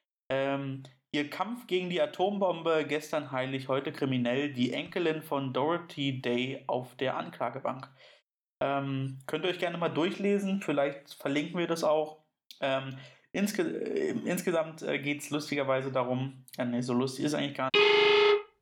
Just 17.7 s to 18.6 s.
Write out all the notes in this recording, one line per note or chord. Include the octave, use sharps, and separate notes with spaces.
G#4 A4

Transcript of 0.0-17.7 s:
Ähm, ihr Kampf gegen die Atombombe, gestern heilig, heute kriminell, die Enkelin von Dorothy Day auf der Anklagebank. Ähm, könnt ihr euch gerne mal durchlesen, vielleicht verlinken wir das auch. Ähm, insge äh, insgesamt äh, geht es lustigerweise darum, äh, nee, so lustig ist eigentlich gar